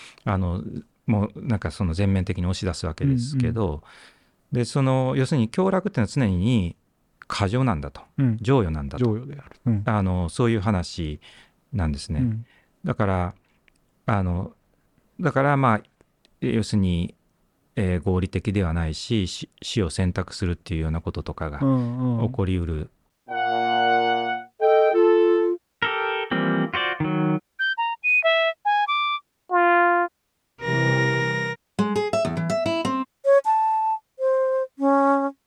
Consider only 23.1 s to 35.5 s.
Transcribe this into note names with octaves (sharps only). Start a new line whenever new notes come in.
A#2 F#5
A4 D#5 G5
F4 A4
G4 A4 A#4
E3 F3 G3 A#3 C4
F4 F#4 C5 D5
D#3 F#3
G6
A#5
D#7
E5
G#5
D6
F4
C3 E3 G3 A#4 A#6
G#3
G#4
E5
E2
E3
E5
E4
C4
C#5
A5
C5
C#4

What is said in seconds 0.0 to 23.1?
あのもうなんかその全面的に押し出すわけですけど、でその要するに享楽っていうのは常に過剰なんだとうん。情予なんだとある。うん。あのそういう話なんですね。うんだからあのだからまあ要するに、えー合理的ではないし死死を選択するっていうようなこととかがうんうん起こりうる